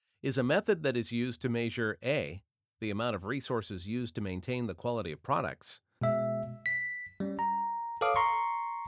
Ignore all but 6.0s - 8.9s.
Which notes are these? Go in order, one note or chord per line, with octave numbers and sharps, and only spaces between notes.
B2 G#3 E5
B6
G3 C#4
A#5
A4 B4 C#5 F5 D6 D#6
A#5 C6 C#6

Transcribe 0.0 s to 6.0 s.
is a method that is used to measure A. the amount of resources used to maintain the quality of products,